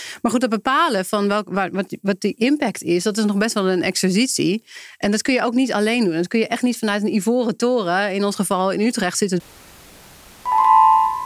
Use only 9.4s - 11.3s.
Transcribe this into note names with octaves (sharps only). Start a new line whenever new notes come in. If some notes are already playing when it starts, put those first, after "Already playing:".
B5
A5
C6
B5